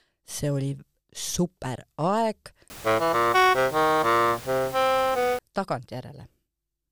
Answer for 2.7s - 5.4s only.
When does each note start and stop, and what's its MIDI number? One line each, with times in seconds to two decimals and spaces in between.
2.86 2.96 45
3.00 3.11 52
3.14 3.31 46
3.35 3.54 66
3.55 3.67 48
3.72 4.00 51
4.04 4.33 46
4.46 4.67 48
4.73 5.14 60
5.16 5.35 59